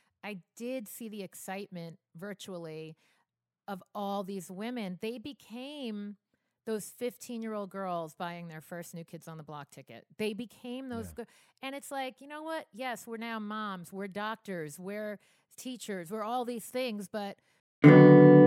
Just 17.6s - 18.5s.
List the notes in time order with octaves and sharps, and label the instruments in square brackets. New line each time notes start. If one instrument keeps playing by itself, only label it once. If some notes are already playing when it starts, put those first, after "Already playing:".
[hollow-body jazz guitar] D3 D#3 F#3 B3